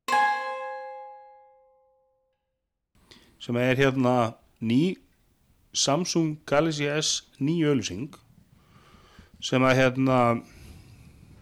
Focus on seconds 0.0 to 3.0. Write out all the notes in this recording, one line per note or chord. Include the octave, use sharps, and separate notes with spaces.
C5 G#5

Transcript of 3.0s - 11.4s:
sem er hérna ný Samsung Galaxy S nýju öllusing sem að hérna